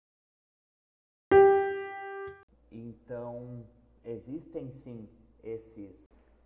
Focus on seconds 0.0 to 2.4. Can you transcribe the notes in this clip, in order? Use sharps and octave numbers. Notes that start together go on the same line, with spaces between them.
G4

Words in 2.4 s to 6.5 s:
Então, existem sim esses